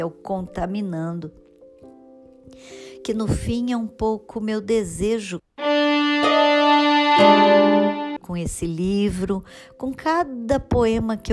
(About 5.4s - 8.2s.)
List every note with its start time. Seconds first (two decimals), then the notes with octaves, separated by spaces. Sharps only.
5.62 D4
6.23 D#5 F5
7.16 G3 G#3 F4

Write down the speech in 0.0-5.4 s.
o Contaminando que no fim é um pouco meu desejo